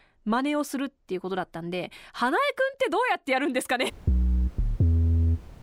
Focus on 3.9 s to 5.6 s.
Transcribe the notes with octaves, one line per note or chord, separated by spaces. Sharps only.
B1
D1
E2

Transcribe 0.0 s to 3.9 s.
真似をするっていうことだったんで、花江くんってどうやってやるんですかね？